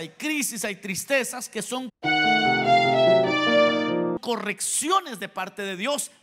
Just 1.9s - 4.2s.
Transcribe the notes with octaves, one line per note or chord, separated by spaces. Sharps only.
D#3 F#5
A3
C3
C3 F5
C3
E5
F#3
D#4 D5
A#3
D#4
F3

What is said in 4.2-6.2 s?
correcciones de parte de Dios